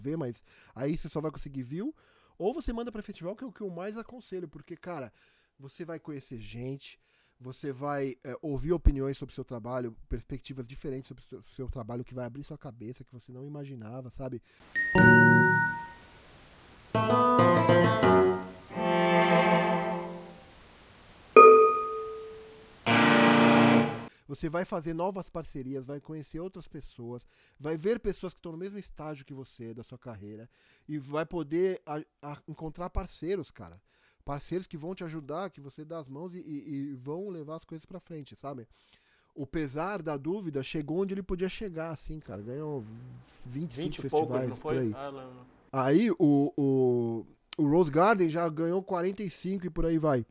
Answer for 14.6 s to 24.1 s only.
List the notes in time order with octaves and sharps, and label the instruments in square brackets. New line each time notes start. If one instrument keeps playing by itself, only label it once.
[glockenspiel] A#6
[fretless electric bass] A#2 D#3 F#3 [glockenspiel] A#5 F#6
[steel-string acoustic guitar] A3
B3
F3
E4
F3
A3
F#2
[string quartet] F3 G3 A3
[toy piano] A4
[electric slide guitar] A#2 D3